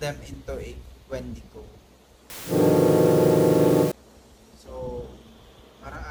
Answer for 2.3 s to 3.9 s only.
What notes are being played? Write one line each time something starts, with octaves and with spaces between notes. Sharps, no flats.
G2 B2 D3 D#3 F3